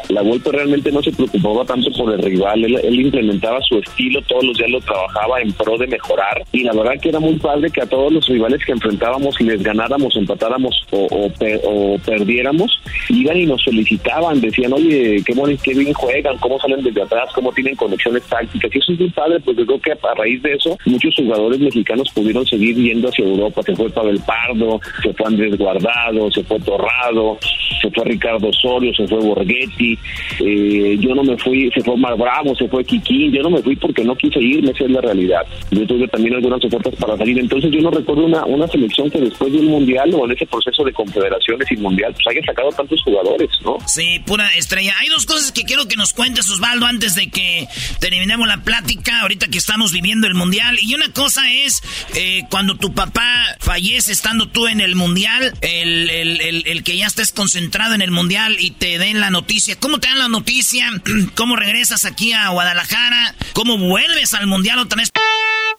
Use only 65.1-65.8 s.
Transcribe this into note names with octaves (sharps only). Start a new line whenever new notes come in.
A4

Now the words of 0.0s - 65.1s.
La vuelta realmente no se preocupaba tanto por el rival, él, implementaba su estilo, todos los días lo trabajaba en pro de mejorar y la verdad que era muy padre que a todos los rivales que enfrentábamos les ganáramos, empatáramos o, perdiéramos, iban y nos felicitaban, decían, oye, qué, bueno, qué bien juegan, cómo salen desde atrás, cómo tienen conexiones tácticas. Y eso es muy padre, porque creo que a raíz de eso muchos jugadores mexicanos pudieron seguir yendo hacia Europa. Se fue Pavel Pardo, se fue Andrés Guardado, se fue Torrado, se fue Ricardo Osorio, se fue Borghetti. Eh, yo no me fui, se fue Mar Bravo, se fue Kikín. Yo no me fui porque no quise irme, esa es la realidad. Yo tuve también algunas ofertas para salir. Entonces yo no recuerdo una, una selección que después de un mundial o en ese proceso de confederaciones y mundial, pues haya sacado tantos jugadores, ¿no? Sí, pura estrella. Hay dos cosas que quiero que nos cuentes, Osvaldo, antes de que terminemos la plática, ahorita que estamos viviendo el mundial. Y una cosa es, eh, cuando tu papá fallece estando tú en el mundial, el, el, el, que ya estés concentrado en el mundial y te den la noticia. ¿Cómo te dan la noticia? ¿Cómo regresas aquí a Guadalajara? ¿Cómo vuelves al mundial otra vez?